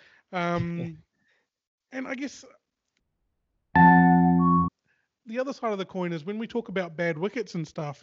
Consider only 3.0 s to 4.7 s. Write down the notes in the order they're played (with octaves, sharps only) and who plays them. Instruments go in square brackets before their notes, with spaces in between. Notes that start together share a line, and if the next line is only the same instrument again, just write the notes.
[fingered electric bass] F2 [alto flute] F#5 [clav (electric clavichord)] A5
[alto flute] C#6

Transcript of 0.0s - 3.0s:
Um, and I guess